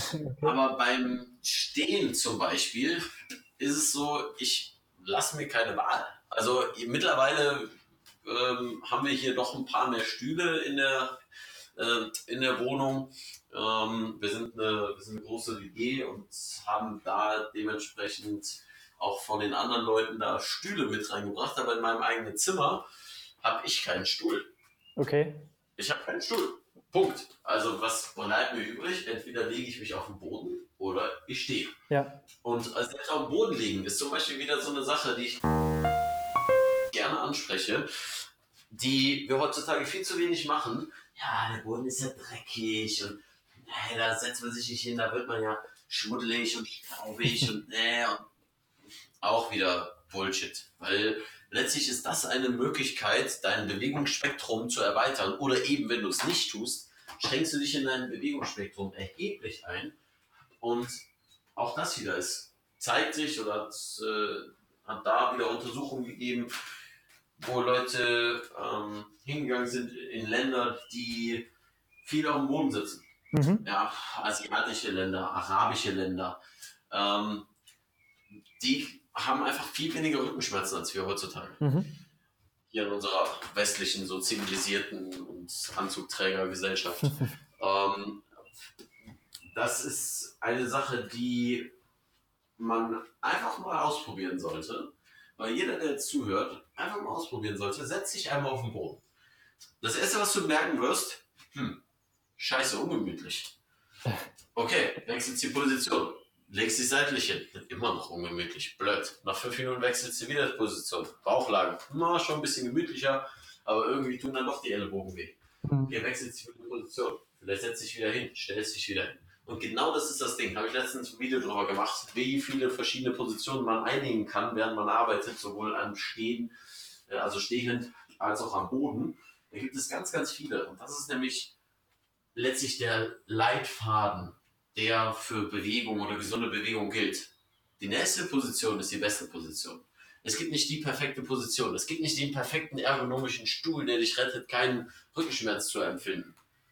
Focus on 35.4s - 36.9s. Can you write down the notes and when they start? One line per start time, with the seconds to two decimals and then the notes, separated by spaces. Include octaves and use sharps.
35.44 D#2
35.84 F5
36.36 C#6
36.49 C5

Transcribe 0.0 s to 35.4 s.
Aber beim Stehen zum Beispiel ist es so, ich lasse mir keine Wahl. Also mittlerweile ähm, haben wir hier doch ein paar mehr Stühle in der, äh, in der Wohnung. Ähm, wir, sind eine, wir sind eine große WG und haben da dementsprechend auch von den anderen Leuten da Stühle mit reingebracht. Aber in meinem eigenen Zimmer habe ich keinen Stuhl. Okay. Ich habe keinen Stuhl. Punkt. Also was bleibt mir übrig? Entweder lege ich mich auf den Boden oder ich stehe. Ja. Und selbst auf dem Boden liegen ist zum Beispiel wieder so eine Sache, die ich